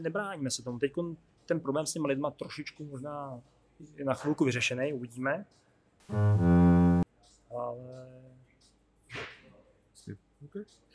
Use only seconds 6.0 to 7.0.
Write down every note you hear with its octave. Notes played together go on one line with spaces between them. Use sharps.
G#2
F2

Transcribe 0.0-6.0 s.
nebráníme se tomu. Teď ten problém s těmi lidma trošičku možná je na chvilku vyřešený, uvidíme.